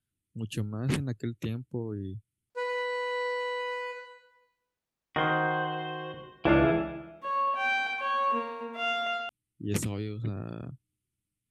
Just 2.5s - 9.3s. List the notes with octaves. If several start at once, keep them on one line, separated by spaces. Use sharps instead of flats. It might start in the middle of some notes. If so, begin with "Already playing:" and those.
B4
D#3 F#4 C5
C#2 E3 D4 E4 F5
C#5
G5
C#5
A#3
F5